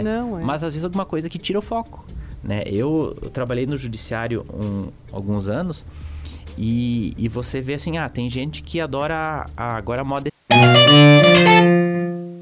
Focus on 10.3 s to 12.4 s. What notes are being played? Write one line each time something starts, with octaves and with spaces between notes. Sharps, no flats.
B2 G#5
F5
D5
D3 D5
F3 D5
C5
A4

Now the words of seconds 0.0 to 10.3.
Não, é. Mas às vezes alguma coisa que tira o foco, né? Eu, eu trabalhei no judiciário um, alguns anos E, e você vê assim, ah, tem gente que adora a, agora a moda é